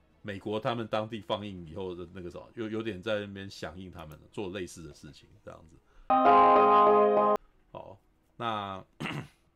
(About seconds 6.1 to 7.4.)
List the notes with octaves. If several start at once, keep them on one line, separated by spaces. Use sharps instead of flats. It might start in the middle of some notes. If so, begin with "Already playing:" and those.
Already playing: C4 D#5
G#3 F5
G#3 D#5
G#3
G#3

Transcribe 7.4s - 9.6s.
好。那，